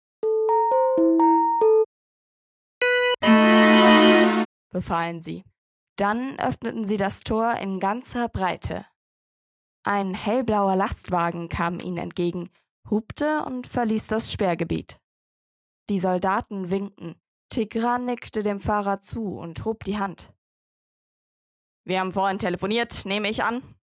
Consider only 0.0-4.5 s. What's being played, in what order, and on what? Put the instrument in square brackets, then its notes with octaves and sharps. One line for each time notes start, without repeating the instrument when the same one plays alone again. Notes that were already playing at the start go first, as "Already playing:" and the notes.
[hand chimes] A4
A#5
C5
E4
A#5
A4
[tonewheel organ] B4 B5
[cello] A3 [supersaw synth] D#4 F4 F#4 [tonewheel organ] D#5 B5